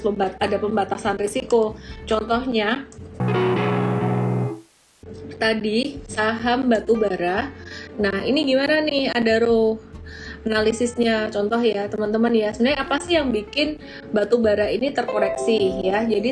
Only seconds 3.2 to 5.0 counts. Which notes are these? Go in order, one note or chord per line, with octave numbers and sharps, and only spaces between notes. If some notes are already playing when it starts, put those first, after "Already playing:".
Already playing: B2 F#3
G#4
F#4 A#4
B2 F#3 E4 G#4
B2 F#3